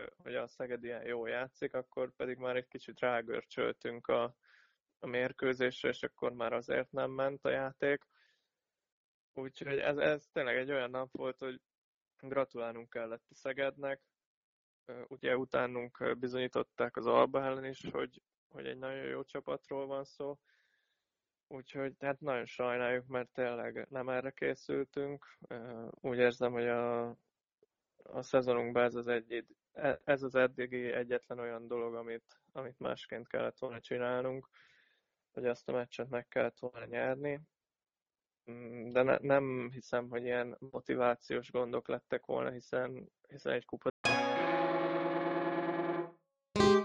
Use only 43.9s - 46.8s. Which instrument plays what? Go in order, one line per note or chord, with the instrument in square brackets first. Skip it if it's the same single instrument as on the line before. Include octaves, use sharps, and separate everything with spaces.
[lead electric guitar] B2 [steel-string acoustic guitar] C#4 [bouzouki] G#5
[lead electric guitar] E3 F3
[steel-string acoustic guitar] G#3 G4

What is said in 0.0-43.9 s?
hogy a Szeged ilyen jó játszik, akkor pedig már egy kicsit rágörcsöltünk a, a mérkőzésre, és akkor már azért nem ment a játék. Úgyhogy ez, ez tényleg egy olyan nap volt, hogy gratulálnunk kellett a Szegednek. Ugye utánunk bizonyították az Alba ellen is, hogy, hogy egy nagyon jó csapatról van szó. Úgyhogy tehát nagyon sajnáljuk, mert tényleg nem erre készültünk. Úgy érzem, hogy a, a szezonunkban ez az, egy, e, ez az eddigi egyetlen olyan dolog, amit, amit másként kellett volna csinálnunk, hogy azt a meccset meg kellett volna nyerni. Mm, de ne, nem hiszem, hogy ilyen motivációs gondok lettek volna, hiszen, hiszen egy kupa